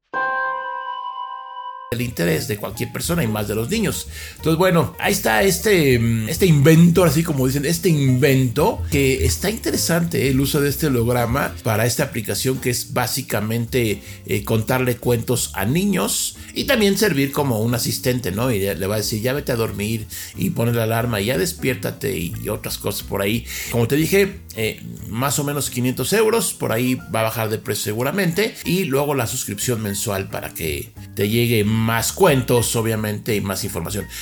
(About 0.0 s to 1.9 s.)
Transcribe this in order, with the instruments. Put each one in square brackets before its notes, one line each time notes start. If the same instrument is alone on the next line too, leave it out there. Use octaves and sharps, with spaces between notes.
[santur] C5 G5 [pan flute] B5